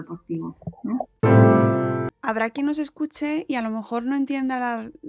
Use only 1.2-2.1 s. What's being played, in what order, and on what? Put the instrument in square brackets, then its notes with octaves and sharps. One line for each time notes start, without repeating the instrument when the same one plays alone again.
[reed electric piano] A2 [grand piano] C3 G3 C4 F4 A4